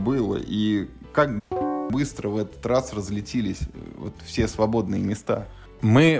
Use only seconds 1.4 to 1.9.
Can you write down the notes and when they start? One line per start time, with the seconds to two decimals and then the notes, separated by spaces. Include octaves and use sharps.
1.52 F#4
1.56 C5
1.61 D4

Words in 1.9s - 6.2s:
быстро в этот раз разлетелись э, вот все свободные места? Мы